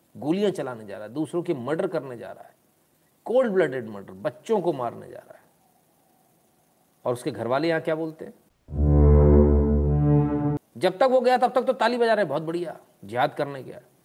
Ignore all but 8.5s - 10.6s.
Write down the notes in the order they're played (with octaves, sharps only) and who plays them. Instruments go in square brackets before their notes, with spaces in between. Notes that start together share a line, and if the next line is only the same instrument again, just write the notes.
[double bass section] D2
D3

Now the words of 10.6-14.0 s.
जब तक वो गया, तब तक तो ताली बजा रहे बहुत बढ़िया, जिहाद करने गया।